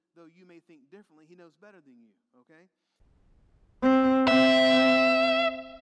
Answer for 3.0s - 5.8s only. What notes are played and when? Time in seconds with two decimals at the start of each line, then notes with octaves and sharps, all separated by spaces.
3.83 C4
4.28 C4 E5